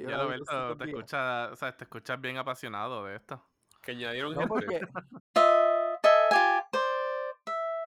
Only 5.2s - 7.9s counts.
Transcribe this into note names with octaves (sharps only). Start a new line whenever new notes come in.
F4 D#5 E5
A4 D#5 E5 G#5
F4 G4 G#5
C5 D5
E5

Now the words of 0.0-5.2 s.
Yo Ya lo ves, te escuchas, o sea, te escuchas bien apasionado de esto. Que añadieron No gente. porque,